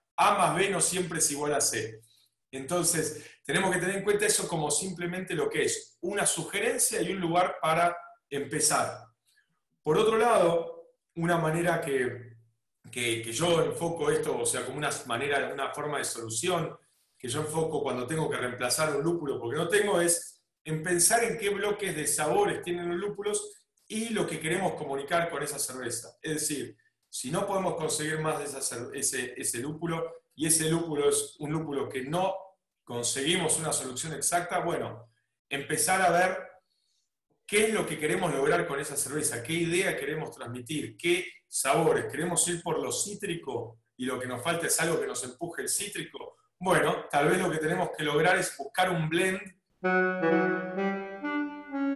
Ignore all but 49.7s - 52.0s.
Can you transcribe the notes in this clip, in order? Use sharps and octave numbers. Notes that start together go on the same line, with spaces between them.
F#3
E3
F#3
G3
D4
C#4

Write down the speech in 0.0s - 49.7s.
A más B no siempre es igual a C. Entonces, tenemos que tener en cuenta eso como simplemente lo que es una sugerencia y un lugar para empezar. Por otro lado, una manera que, que, yo enfoco esto, o sea, como una manera, una forma de solución que yo enfoco cuando tengo que reemplazar un lúpulo, porque no tengo, es en pensar en qué bloques de sabores tienen los lúpulos y lo que queremos comunicar con esa cerveza. Es decir, si no podemos conseguir más de ese, ese lúpulo y ese lúpulo es un lúpulo que no conseguimos una solución exacta, bueno, empezar a ver qué es lo que queremos lograr con esa cerveza, qué idea queremos transmitir, qué sabores, queremos ir por lo cítrico y lo que nos falta es algo que nos empuje el cítrico. Bueno, tal vez lo que tenemos que lograr es buscar un blend